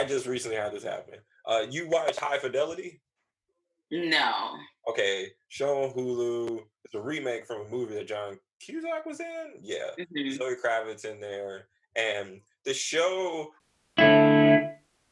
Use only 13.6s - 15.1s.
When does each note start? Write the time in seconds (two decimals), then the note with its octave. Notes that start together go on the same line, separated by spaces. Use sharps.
13.98 D3 A3 E4